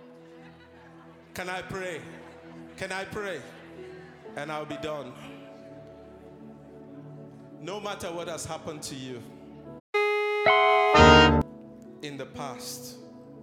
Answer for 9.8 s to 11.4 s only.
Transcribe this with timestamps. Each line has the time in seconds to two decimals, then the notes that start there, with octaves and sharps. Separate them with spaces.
9.95 G#4
10.46 E5 F#5 C6
10.95 D#2 D3 D#4 A#4 D#5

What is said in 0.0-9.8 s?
Can I pray? Can I pray? And I'll be done. No matter what has happened to you